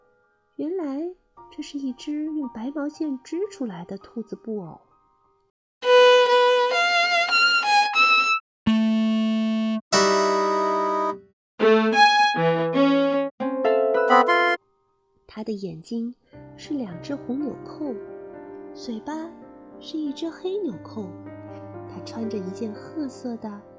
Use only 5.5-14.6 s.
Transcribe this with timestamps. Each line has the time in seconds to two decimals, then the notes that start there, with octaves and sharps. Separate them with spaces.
5.85 B4
6.29 B4
6.74 F5
7.31 F6
7.65 G#5
7.96 E6
8.67 A3
9.93 G3 D#4 E4 F#4 E5
11.58 A3
11.94 G#5
12.35 E3
12.74 C#4
13.40 C4 C#4
13.64 A4 E5 F5
13.94 B4 E6
14.09 B3 C4 B5
14.28 F4 C6